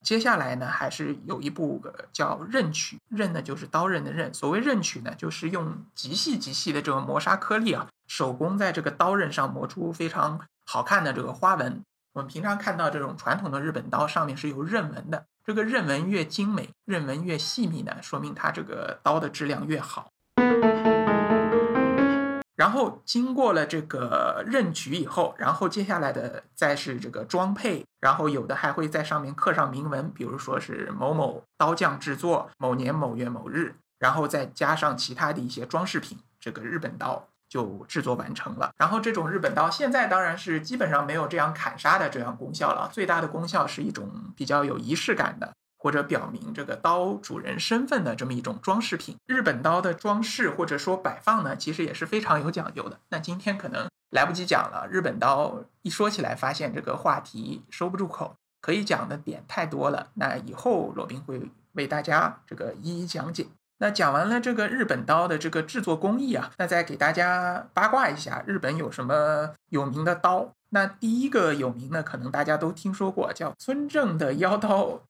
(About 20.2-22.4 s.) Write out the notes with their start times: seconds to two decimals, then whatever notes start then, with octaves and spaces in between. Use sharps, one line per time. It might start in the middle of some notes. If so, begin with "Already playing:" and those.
20.38 B3
20.50 A#3
20.62 A3
20.85 A3
21.07 G#3
21.30 A3
21.52 A#3
21.75 C4
21.98 C#4